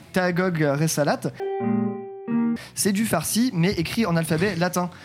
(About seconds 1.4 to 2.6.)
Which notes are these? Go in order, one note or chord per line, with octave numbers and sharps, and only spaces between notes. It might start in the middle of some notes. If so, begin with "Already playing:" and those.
Already playing: G4
A#2 G#3
D#3 A#3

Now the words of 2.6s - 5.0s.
c'est du farsi, mais écrit en alphabet latin.